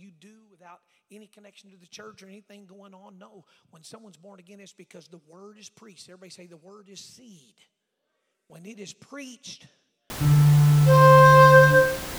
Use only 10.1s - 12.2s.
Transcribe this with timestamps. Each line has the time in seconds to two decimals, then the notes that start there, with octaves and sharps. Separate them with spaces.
10.21 D3
10.86 C5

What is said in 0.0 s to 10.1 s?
you do without any connection to the church or anything going on. No, when someone's born again, it's because the word is preached. Everybody say the word is seed. When it is preached,